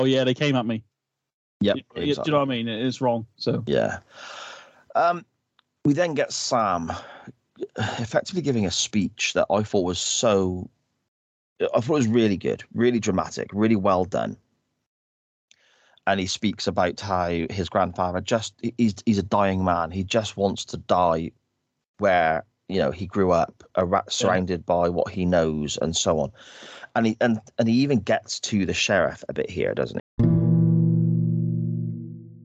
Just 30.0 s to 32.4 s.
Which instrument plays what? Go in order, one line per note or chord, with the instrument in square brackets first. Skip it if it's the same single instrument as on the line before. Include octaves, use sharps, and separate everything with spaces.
[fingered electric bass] A#2 E3